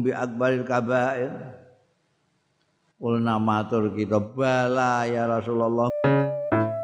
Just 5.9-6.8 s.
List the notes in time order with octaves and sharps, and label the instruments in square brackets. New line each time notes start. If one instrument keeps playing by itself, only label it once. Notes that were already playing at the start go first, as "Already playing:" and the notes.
Already playing: [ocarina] D5
[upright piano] C#3
[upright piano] A2 [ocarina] E5